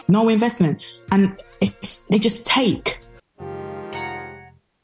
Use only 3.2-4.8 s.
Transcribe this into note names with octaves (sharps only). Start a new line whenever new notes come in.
F#1 D#3 F3 G#3 F4 G4
F1 C#5 F#5 A#5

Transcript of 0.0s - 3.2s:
No investment. And it's they just take.